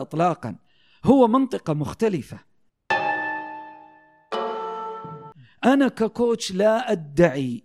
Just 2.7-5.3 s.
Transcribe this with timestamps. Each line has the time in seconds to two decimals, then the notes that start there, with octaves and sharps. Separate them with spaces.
2.90 D#3 D#4 G#5 A5
4.32 F#3 A#3 A4 B5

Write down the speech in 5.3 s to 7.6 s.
أنا ككوتش لا أدعي